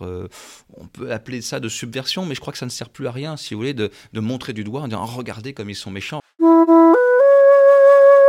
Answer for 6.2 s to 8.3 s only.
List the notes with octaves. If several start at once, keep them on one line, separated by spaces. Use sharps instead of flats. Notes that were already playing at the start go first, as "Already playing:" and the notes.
E4
E4
B4
C#5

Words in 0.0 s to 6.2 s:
Euh, on peut appeler ça de subversion, mais je crois que ça ne sert plus à rien, si vous voulez, de, montrer du doigt en disant regardez comme ils sont méchants,